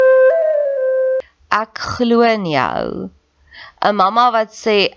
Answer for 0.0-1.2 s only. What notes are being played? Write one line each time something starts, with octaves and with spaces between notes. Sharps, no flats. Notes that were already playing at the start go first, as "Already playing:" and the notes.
Already playing: C5
E5
D#5
D5
C#5
C5